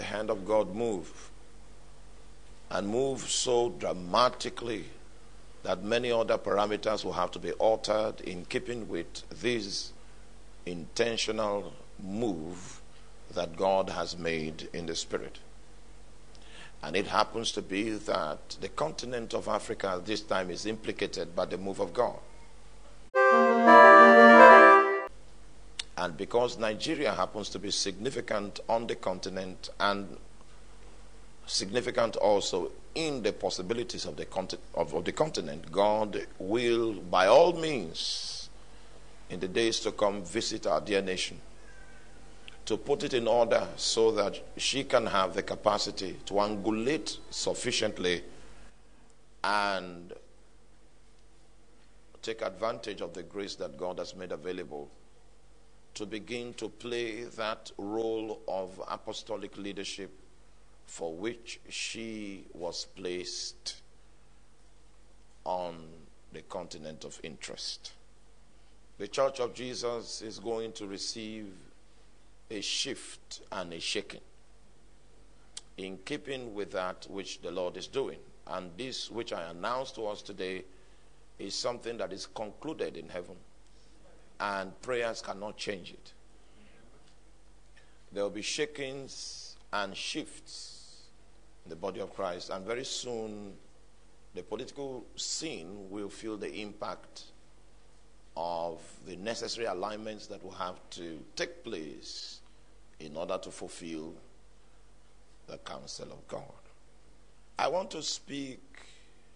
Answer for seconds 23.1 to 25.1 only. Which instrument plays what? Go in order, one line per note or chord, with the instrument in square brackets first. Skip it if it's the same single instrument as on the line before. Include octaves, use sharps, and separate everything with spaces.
[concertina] G4 C5
A#3
A#3
E4 D5
G4
A#3
A#3
A#4
E4
C5
G4 D5